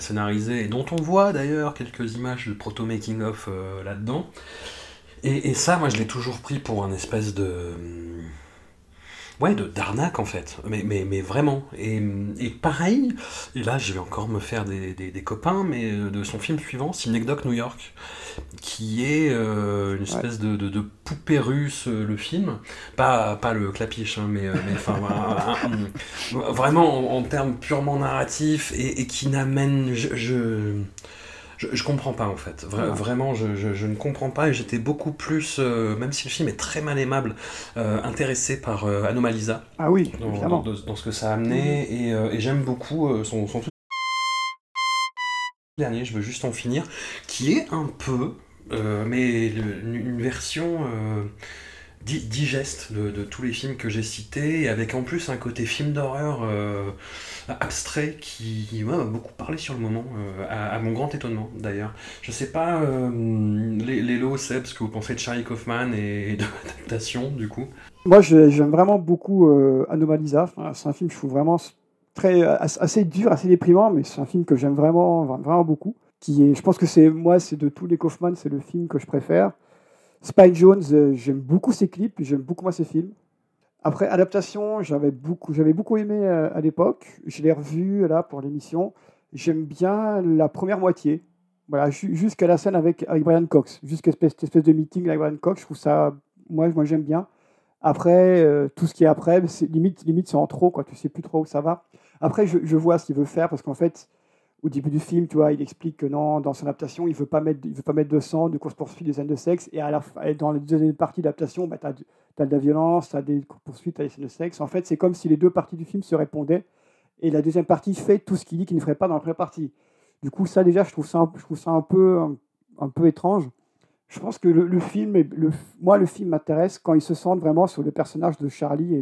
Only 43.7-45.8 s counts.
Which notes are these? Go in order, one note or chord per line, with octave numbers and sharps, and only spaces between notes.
C6
C6
B5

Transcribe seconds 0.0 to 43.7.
scénarisé, et dont on voit d'ailleurs quelques images de proto-making-of euh, là-dedans. Et, et ça, moi, je l'ai toujours pris pour un espèce de... Ouais, de d'arnaque en fait, mais, mais, mais vraiment. Et, et pareil, et là je vais encore me faire des, des, des copains, mais euh, de son film suivant, Synecdoche New York, qui est euh, une espèce de, de, de poupée russe, euh, le film. Pas, pas le clapiche, hein, mais, euh, mais enfin, vraiment en, en termes purement narratifs et, et qui n'amène. Je, je, je, je comprends pas en fait. Vra- Ouais. Vraiment, je, je, je ne comprends pas et j'étais beaucoup plus, euh, même si le film est très mal aimable, euh, intéressé par euh, Anomalisa. Ah oui, dans, évidemment. dans- dans ce que ça a amené et, euh, et j'aime beaucoup son, son tout